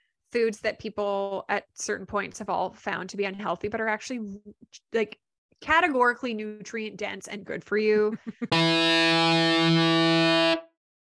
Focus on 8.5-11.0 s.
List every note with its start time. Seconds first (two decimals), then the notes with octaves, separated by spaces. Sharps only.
8.52 E4 B4